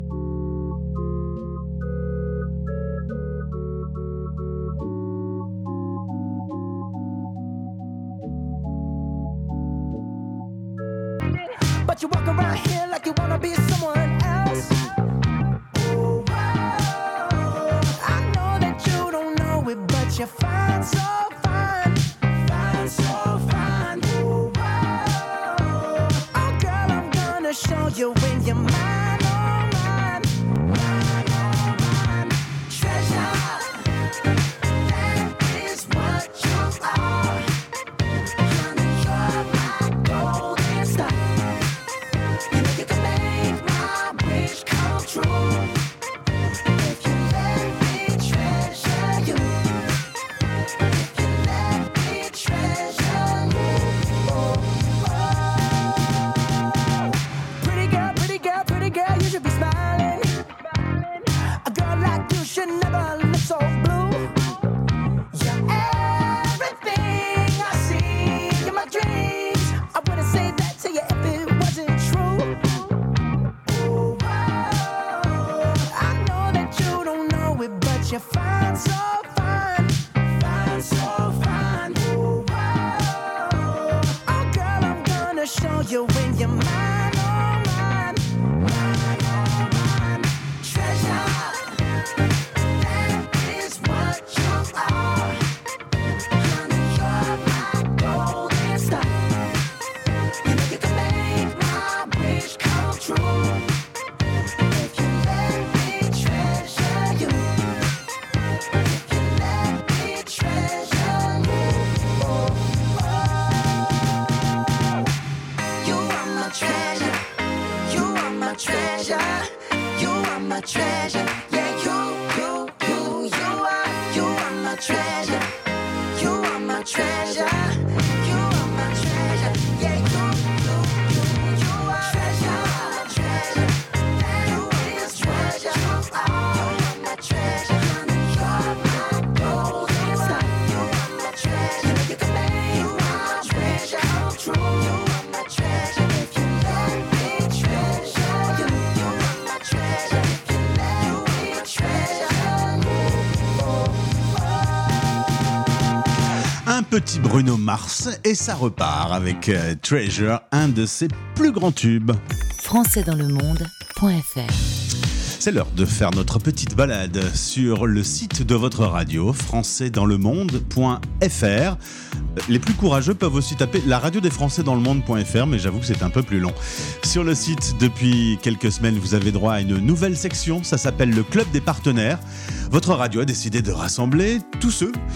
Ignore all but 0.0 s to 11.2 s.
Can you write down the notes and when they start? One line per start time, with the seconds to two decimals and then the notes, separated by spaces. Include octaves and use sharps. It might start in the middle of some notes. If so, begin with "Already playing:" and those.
Already playing: D2 C#3 F3
0.11 D4 F#4
0.96 F4 G#4
1.39 D2 C#3 F3
1.81 G#4 B4
2.67 A4 C#5
3.10 D2 D3 F#3 G#4 B4
3.52 F#4 A4
3.96 F#4 A4
4.38 F#4 A4
4.80 G#2 F#3 D4 F#4
5.66 C#4 F4
6.09 B3 D4
6.51 G#2 F#3 C#4 F4
6.94 B3 D4
7.37 B3
7.80 B3
8.22 D2 D3 F#3 B3
8.65 A3 C#4
9.50 B3 D4
9.93 A2 F#3
10.78 A4 C#5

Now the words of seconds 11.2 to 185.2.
But you walk around here like you wanna be someone else. Ooh, wow. I know that you don't know it, but fine, so your way. Petit Bruno Mars et ça repart avec euh, Treasure, un de ses plus grands tubes. françaisdanslemonde.fr C'est l'heure de faire notre petite balade sur le site de votre radio, françaisdanslemonde.fr. Les plus courageux peuvent aussi taper la radio des Français dans le monde.fr, mais j'avoue que c'est un peu plus long. Sur le site, depuis quelques semaines, vous avez droit à une nouvelle section, ça s'appelle le Club des partenaires. Votre radio a décidé de rassembler tous ceux